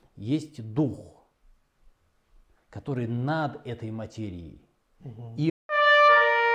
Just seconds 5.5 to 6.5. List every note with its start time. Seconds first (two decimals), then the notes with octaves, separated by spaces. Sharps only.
5.70 D5
6.09 A#4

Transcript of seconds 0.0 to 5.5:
есть дух, который над этой материей. И